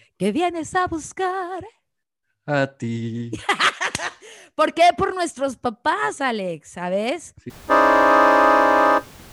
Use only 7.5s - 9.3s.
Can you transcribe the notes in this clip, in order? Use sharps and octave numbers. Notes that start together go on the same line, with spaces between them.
C#4 D#4 E4 G#4 C5 D5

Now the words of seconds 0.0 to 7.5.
¿Qué vienes a buscar? A ti. ¿Por qué? Por nuestros papás, Alex, ¿sabes?